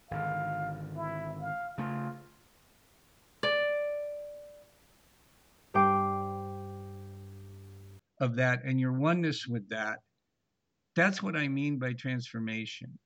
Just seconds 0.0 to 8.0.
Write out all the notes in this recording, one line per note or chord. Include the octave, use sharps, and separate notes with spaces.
G#1 D3 F5
E4
F5
C#3 A3 F4
D5
G2 G4 C5 G5 D6